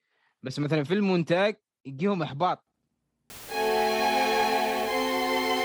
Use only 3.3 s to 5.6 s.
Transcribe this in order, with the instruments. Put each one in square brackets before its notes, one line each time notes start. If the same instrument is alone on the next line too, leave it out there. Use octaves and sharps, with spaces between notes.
[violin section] A3 C4 F#4 A4 G#5
C4 F#4 A4 C6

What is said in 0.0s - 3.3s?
بس مثلا في المونتاج يجيهم إحباط.